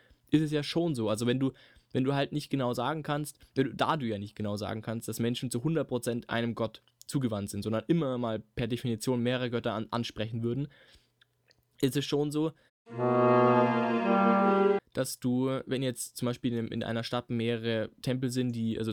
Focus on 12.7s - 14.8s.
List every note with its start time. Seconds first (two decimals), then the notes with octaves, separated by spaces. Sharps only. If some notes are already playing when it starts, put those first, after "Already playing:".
12.92 B2 A#3 F4
13.98 G3
14.42 G4 G#4